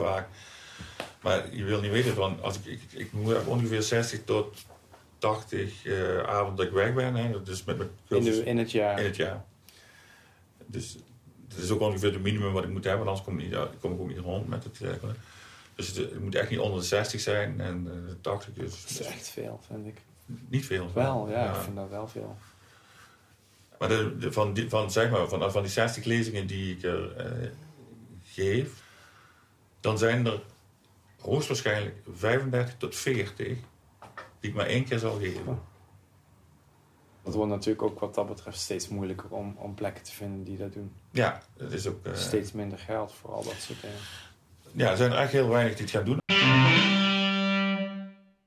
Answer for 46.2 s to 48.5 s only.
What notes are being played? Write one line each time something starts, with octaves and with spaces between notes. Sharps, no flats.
G3
C3
C3
E3
G3